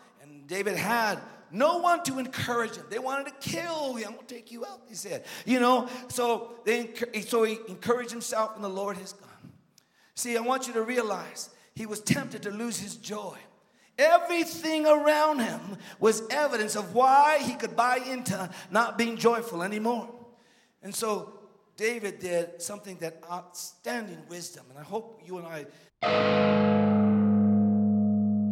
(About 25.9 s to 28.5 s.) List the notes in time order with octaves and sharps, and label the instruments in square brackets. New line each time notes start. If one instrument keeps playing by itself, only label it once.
[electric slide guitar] G#2 A4 B4 D5 D#5 F5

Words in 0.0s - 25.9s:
and David had no one to encourage him. They wanted to kill him. I'm gonna take you out, he said. You know, so they so he encouraged himself in the Lord his God. See, I want you to realize he was tempted to lose his joy. Everything around him was evidence of why he could buy into not being joyful anymore. And so David did something that outstanding wisdom, and I hope you and I